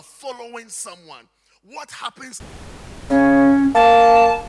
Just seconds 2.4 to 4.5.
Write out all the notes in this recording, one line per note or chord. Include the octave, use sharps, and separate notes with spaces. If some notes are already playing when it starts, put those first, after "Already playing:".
C#3 C#4
A#3 A5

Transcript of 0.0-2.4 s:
following someone, what happens